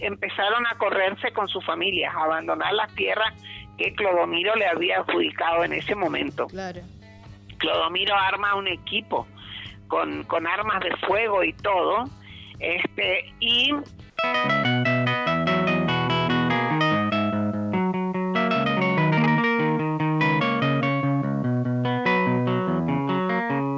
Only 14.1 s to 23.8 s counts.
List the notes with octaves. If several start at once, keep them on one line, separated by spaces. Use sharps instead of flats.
E5
B3
D#5
C#2
E5
B2 F#5
B2 E5
B3 D#5
E2 E5
F#3 E5
E2 D#5
B2 F#4
E2 E4
B2 F#4
A#3 G#4
D#3
D#5
G#2
G#2 E5
G#2
G#2
F#3
F#3
F#3
A#3 E5
C#2 E5
D#5
F#3 C#5
D#3 B4
A#4
A#3
G#4
A#4
A#3
A#4
D#3
D#3
D#3
C#2 B4
A#3 C#5
C#3 D#5
C#3 C#5
C#3
C#2
B2
B2
B3
F#3 B4
B2
F#3
E2
C#3
F#3
A#3
C#3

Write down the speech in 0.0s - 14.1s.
empezaron a correrse con sus familias, a abandonar las tierras que Clodomiro le había adjudicado en ese momento. Claro. Clodomiro arma un equipo con, con armas de fuego y todo, este y,